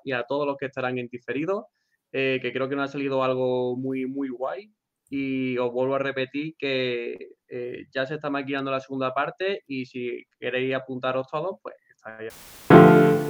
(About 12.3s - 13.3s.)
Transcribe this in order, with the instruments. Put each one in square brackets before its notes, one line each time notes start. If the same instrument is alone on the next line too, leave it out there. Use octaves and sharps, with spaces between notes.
[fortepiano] D3 F3 A3 F4 G4